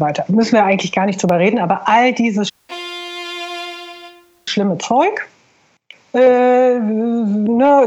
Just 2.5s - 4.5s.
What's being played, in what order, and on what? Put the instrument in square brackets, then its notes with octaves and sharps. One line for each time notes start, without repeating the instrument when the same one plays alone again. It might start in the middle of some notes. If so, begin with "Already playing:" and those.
[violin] F4 F5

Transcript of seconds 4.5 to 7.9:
schlimme Zeug, äh, ne,